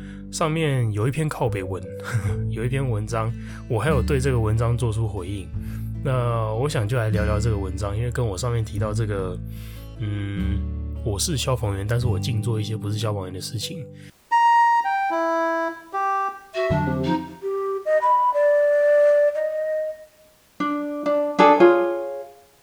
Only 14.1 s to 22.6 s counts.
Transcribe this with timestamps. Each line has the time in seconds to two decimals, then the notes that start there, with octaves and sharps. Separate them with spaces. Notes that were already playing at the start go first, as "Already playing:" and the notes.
14.32 A#5
14.85 G5
15.10 E4
15.93 G4
16.55 F#4 E5
16.70 F2 D3 F#3 D4
16.87 C3 G4
17.04 F3 D#4
17.43 G4
17.85 D#5
18.02 B5
18.34 D5
19.35 D#5
20.60 D4
21.06 D4
21.39 D4 G#4 A4 G#5
21.60 F4 G#4 C#5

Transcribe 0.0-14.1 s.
上面有一篇靠北文，有一篇文章，我还有对这个文章做出回应。那我想就来聊聊这个文章，因为跟我上面提到这个，嗯，我是消防员，但是我净做一些不是消防员的事情，